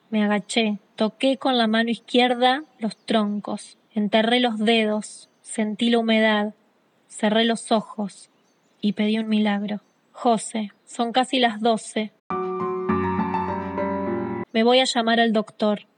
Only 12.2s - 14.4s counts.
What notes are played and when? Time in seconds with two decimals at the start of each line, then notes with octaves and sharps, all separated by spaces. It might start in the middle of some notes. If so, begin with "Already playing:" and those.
12.30 F#3 D6
12.60 F#3 C6
12.89 F#2 D6
13.04 A#5
13.18 F#2 A5
13.34 A5
13.48 G3 A#5
13.78 G3
14.06 A#2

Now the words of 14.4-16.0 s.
Me voy a llamar al doctor.